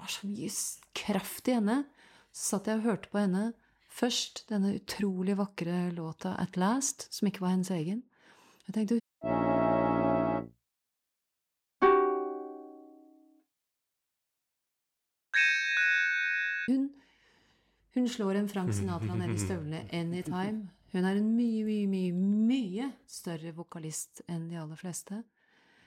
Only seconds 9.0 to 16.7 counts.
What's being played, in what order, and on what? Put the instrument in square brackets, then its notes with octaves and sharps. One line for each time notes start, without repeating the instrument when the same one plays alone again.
[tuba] A#1 [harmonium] C#4 D#4 E5
[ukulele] C#4 D#4 F#4 G4
[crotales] G6 G#6 A#6 C#7 D#7 E7
F#6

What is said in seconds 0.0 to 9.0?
var så mye kraft i henne. Så satt jeg og hørte på henne. Først denne utrolig vakre låta 'At Last', som ikke var hennes egen. Jeg tenkte